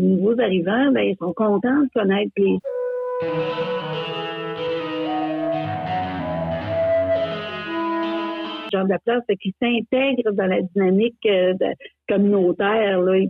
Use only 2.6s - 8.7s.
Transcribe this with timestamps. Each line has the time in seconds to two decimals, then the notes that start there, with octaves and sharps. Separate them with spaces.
2.64 C#5
2.68 B4
3.22 E3
3.28 D#3
3.39 F#3
3.50 A3
3.60 F#3
3.81 D#3
3.93 E3 A4
4.08 G#4
4.25 A4
4.57 D#3 B4
4.69 E3
4.80 D#3
4.90 B4
5.05 F#5
5.22 D#5
5.37 E5
5.54 D#3 F#5
5.65 G#2
5.75 E2
5.86 F#2 F#5
6.03 F#2
6.18 E2 D#5
6.35 E5
6.51 F#2
6.61 G#2
6.72 F#2
7.15 E3 G#4
7.31 G#3
7.48 F#4
7.64 E4
8.03 A3
8.12 G#3
8.35 E4
8.44 A3 D#4